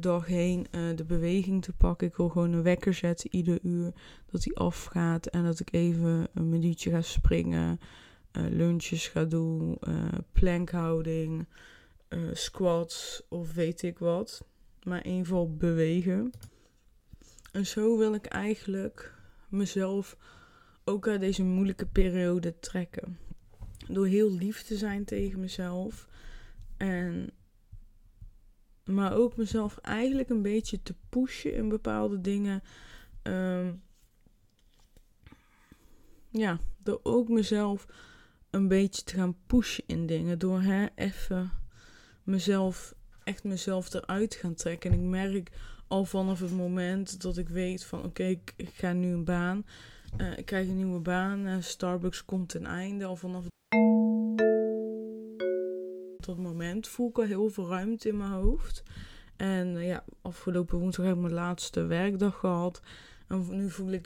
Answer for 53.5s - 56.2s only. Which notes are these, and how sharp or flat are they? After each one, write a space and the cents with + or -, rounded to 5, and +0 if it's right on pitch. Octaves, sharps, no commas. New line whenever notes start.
A3 +0 A#4 +20 E5 +0
F4 +20 A4 +0 E5 +0
F#4 +0 C#5 -25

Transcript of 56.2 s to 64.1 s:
dat moment voel ik al heel veel ruimte in mijn hoofd. En uh, ja, afgelopen woensdag heb ik mijn laatste werkdag gehad. En nu voel ik